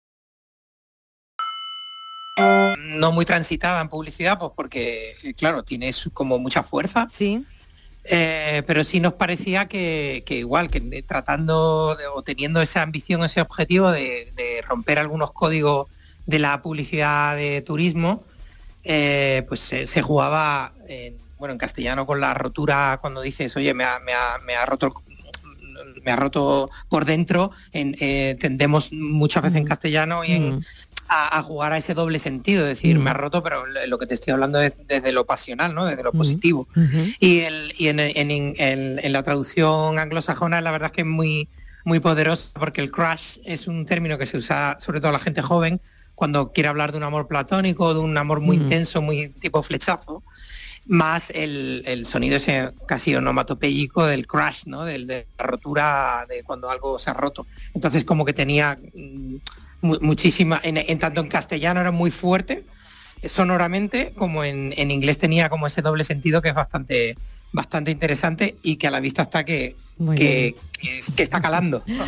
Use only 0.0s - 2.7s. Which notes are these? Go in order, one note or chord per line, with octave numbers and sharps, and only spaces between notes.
E6
G3 F5 C#6 F6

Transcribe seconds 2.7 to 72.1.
no muy transitada en publicidad, pues porque, claro, tiene su- como mucha fuerza. Sí. Eh, pero sí nos parecía que, que igual, que tratando de- o teniendo esa ambición, ese objetivo de, de romper algunos códigos de la publicidad de turismo, eh, pues se, se jugaba en, bueno, en castellano con la rotura cuando dices, oye, me ha, me ha- me ha roto me ha roto por dentro, en, eh, tendemos muchas veces en castellano y en, a, a jugar a ese doble sentido, es decir, me ha roto, pero lo que te estoy hablando es desde lo pasional, ¿no? Desde lo positivo. Y, el, y en, la traducción anglosajona la verdad es que es muy, muy poderosa porque el crush es un término que se usa sobre todo la gente joven cuando quiere hablar de un amor platónico, de un amor muy intenso, muy tipo flechazo, más el, el sonido ese casi onomatopéyico del crash, ¿no? Del, de la rotura de cuando algo se ha roto. Entonces como que tenía mm, mu- muchísima, en, en tanto en castellano era muy fuerte eh, sonoramente, como en, en inglés tenía como ese doble sentido que es bastante, bastante interesante y que a la vista está que, que, que es- que está calando.